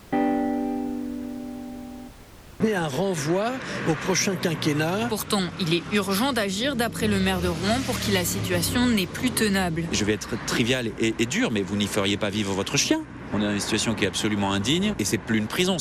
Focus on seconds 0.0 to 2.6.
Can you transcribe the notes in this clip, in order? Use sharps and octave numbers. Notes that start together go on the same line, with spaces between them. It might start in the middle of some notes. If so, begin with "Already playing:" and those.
B3 D4 G4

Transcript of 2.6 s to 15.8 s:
n'est un renvoi au prochain quinquennat. Pourtant, il est urgent d'agir d'après le maire de Rouen pour que la situation n'est plus tenable. Je vais être trivial et, et dur, mais vous n'y feriez pas vivre votre chien. On est dans une situation qui est absolument indigne et c'est plus une prison,